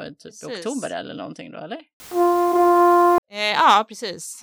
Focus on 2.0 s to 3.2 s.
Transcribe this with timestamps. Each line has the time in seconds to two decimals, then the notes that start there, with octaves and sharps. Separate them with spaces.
2.14 F4
2.54 F4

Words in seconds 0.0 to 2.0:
i typ precis. oktober eller någonting då, eller?